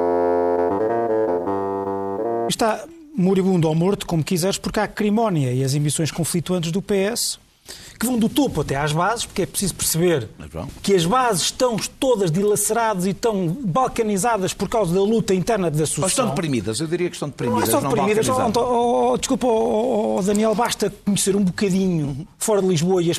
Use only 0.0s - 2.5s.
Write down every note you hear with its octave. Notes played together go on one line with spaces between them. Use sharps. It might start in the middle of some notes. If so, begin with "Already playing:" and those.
Already playing: F2
F2
G2
A2
A#2
A2
F2
F2
G2
G2
A2
A#2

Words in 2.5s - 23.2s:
E está moribundo ou morto, como quiseres, porque há a acrimónia e as ambições conflituantes do PS que vão do topo até às bases, porque é preciso perceber que as bases estão todas dilaceradas e estão balcanizadas por causa da luta interna da sucessão. Ou estão deprimidas, eu diria que estão deprimidas. Não, estão deprimidas. Oh, oh, oh, desculpa, oh, Daniel, basta conhecer um bocadinho fora de Lisboa e as